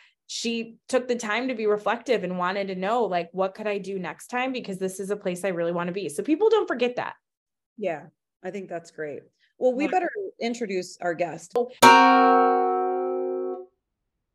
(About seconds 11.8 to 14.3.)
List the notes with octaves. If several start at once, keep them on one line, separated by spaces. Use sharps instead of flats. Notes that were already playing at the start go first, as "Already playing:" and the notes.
C4 F#4 A#4